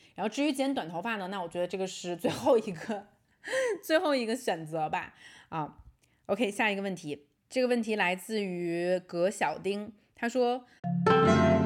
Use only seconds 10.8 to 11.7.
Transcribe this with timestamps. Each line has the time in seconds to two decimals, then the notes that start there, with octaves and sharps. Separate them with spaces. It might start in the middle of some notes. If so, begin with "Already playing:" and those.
10.84 C#3 F3 F5
11.06 C4 A4
11.23 F#2 D3 D#3 G3 A3 F4 F#4 E5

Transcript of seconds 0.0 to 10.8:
然后至于剪短头发呢，那我觉得这个是最后一个最后一个选择吧。啊，OK，下一个问题。这个问题来自于葛小丁，他说